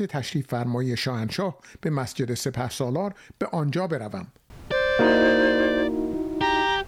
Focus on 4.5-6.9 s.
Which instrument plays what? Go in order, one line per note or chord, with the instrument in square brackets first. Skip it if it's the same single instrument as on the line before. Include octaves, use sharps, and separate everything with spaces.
[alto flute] C5 [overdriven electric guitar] D5
[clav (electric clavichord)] A#3 D#5 [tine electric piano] D#4 E4 F#4
[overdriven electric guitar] G4 [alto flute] A#5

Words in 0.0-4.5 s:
تشریف فرمایی شاهنشاه به مسجد سپه سالار به آنجا بروم.